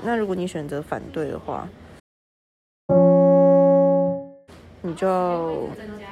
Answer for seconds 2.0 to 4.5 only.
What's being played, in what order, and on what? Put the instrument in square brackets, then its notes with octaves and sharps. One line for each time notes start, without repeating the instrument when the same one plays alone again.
[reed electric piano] F3 [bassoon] C#4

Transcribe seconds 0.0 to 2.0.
那如果你选择反对的话，